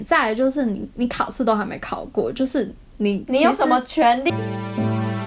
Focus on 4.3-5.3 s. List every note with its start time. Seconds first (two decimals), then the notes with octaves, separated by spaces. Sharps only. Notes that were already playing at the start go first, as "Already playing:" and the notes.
Already playing: A2 G3
4.38 A4
4.78 A2 A3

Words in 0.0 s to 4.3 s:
再来就是你你考试都还没考过，就是你你有什么权利？